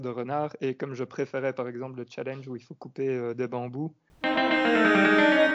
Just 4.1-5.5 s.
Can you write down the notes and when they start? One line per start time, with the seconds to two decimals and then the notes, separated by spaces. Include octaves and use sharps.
4.24 C4 D#4
4.36 C4 E4
4.50 C4 D#4
4.65 A#3
4.75 A3
4.85 G#3
4.95 G3
5.05 G#3
5.18 D4
5.32 C#4
5.39 D#4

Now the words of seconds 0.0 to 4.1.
de renard. Et comme je préférais, par exemple, le challenge où il faut couper des bambous,